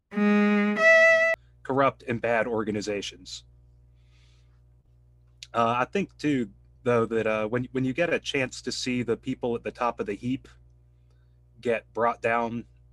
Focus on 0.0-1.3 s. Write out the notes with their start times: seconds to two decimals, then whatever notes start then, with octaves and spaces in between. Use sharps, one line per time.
0.15 G#3
0.79 E5